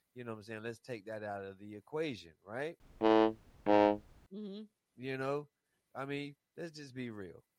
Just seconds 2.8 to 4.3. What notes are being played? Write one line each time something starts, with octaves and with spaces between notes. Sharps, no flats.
A2
G#2